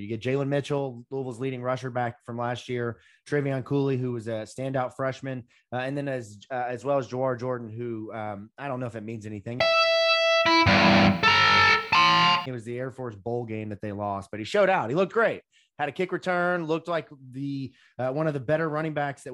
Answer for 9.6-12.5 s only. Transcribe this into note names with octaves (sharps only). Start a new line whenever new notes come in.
E5
E4
E2 G2
A4 A#5
A5 C6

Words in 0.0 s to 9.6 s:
You get Jalen Mitchell, Louisville's leading rusher back from last year, Trevion Cooley, who was a standout freshman, uh, and then as uh, as well as Jawhar Jordan, who um, I don't know if it means anything.